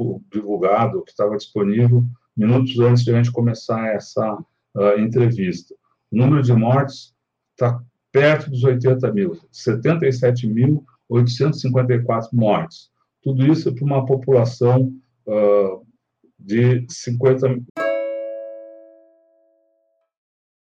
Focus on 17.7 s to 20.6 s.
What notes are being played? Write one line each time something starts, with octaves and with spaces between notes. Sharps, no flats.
E4 C#5